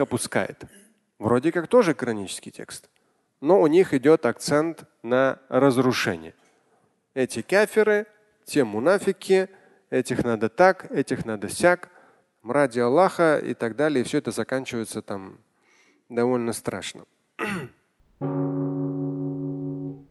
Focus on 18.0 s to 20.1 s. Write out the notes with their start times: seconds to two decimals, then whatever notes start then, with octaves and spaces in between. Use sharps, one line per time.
18.21 D3 C#4 F#4 G4 A#4